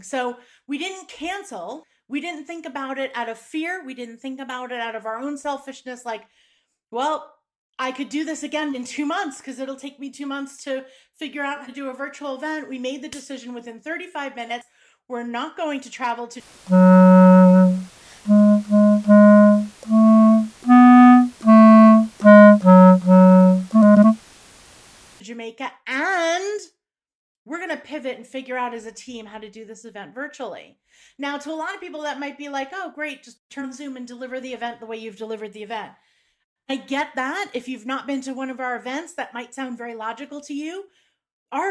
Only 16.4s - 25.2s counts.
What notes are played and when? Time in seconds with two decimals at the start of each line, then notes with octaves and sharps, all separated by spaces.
16.69 F#3
18.28 G#3
18.67 G#3
19.07 G#3
19.87 A3
20.66 B3
21.45 A3
22.24 G#3
22.64 F#3
23.04 F#3
23.74 A3
23.82 G#3
23.96 G#3
24.03 A3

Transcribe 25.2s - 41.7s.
Jamaica and we're going to pivot and figure out as a team how to do this event virtually. Now, to a lot of people, that might be like, oh, great, just turn Zoom and deliver the event the way you've delivered the event. I get that. If you've not been to one of our events, that might sound very logical to you. Our